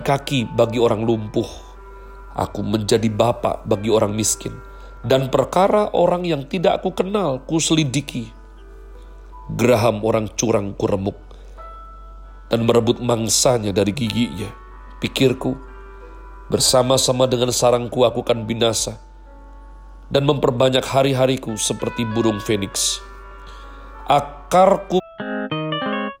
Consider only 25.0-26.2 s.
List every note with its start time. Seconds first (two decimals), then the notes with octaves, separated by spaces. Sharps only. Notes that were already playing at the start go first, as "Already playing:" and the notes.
Already playing: E5
25.20 G#3 C4
25.51 D#3 D#5
25.72 D5
25.82 G#3 C4
25.93 C#5